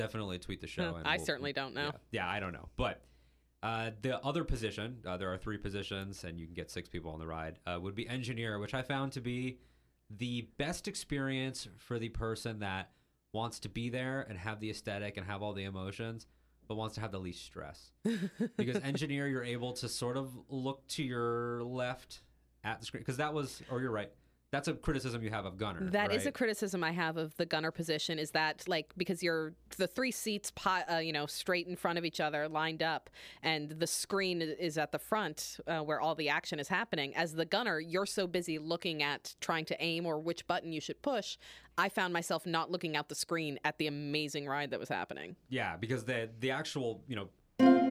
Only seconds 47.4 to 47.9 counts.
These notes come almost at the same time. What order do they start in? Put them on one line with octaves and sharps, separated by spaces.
C4 F4 F5